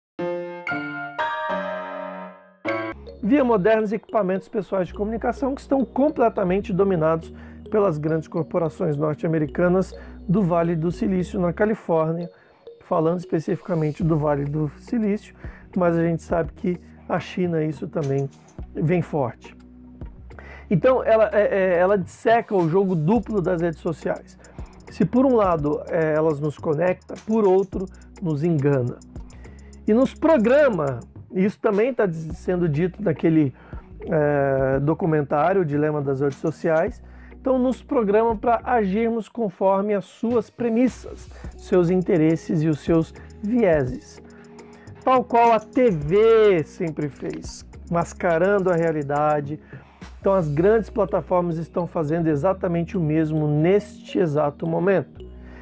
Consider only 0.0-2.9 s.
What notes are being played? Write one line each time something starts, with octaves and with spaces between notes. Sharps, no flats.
F3
D3 F5 F6 C#7
D#5 A#5 D6 D#6 G6 G#6
F#2 D5 D#5 G6
A2 E4 F4 C#5 G6 C#7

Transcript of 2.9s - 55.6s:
via modernos equipamentos pessoais de comunicação que estão completamente dominados pelas grandes corporações norte-americanas do Vale do Silício, na Califórnia, falando especificamente do Vale do Silício, mas a gente sabe que a China isso também vem forte. Então ela, é, é, ela disseca o jogo duplo das redes sociais. Se por um lado é, elas nos conecta, por outro nos engana. E nos programa, isso também está sendo dito naquele é, documentário, o Dilema das Redes Sociais, então nos programa para agirmos conforme as suas premissas, seus interesses e os seus vieses tal qual a TV sempre fez, mascarando a realidade. Então as grandes plataformas estão fazendo exatamente o mesmo neste exato momento.